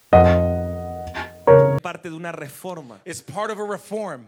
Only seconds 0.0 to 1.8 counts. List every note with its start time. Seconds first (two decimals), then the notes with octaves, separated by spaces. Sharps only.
0.13 F2 D#5 F#5
1.47 C#3 A#4 C#5